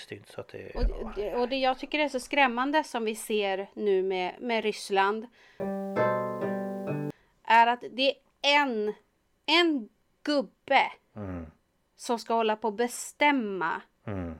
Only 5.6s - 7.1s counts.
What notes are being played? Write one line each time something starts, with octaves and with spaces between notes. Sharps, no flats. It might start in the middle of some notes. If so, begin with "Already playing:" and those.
Already playing: G3
B2 A4 C5
G3
D3